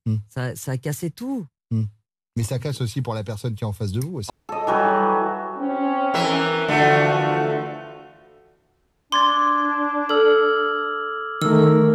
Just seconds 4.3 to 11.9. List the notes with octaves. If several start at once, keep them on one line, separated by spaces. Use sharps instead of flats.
A4 D#5
E3 F#3 G3
C4 C#4
E3 A#4 E5
D3 E3 F3 A3 F#4
D4 C6 D6 G#6 A6
A4 E6 F6 F#7
D#3 A3 A#4 E6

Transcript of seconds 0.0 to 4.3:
Mm. Ça, ça a cassé tout. Mais ça casse aussi pour la personne qui est en face de vous aussi.